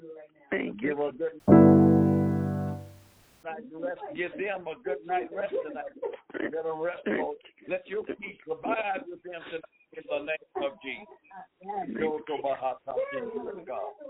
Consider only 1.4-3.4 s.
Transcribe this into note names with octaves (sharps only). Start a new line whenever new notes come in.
G2 D3 B3 E4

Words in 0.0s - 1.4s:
Thank Give you. a good